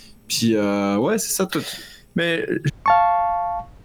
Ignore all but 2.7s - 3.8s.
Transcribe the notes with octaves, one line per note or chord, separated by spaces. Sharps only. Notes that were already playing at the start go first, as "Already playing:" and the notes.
F5 A5 C#6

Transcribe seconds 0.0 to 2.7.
Puis euh, ouais, c'est ça. Toi, tu- Mais